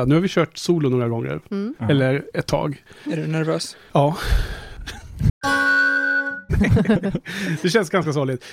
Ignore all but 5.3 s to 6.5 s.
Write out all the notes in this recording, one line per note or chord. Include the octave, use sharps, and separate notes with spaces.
C#4 B4 F#6 G6